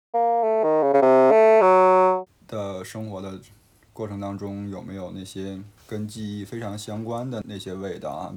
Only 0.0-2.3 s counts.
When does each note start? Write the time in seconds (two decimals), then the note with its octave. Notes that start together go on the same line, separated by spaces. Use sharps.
0.14 A#3
0.43 A3
0.63 D#3
0.83 C#3
0.93 C#3
1.02 C3
1.31 A3
1.61 F#3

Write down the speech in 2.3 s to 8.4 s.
的生活的过程当中，有没有那些跟记忆非常相关的那些味道啊？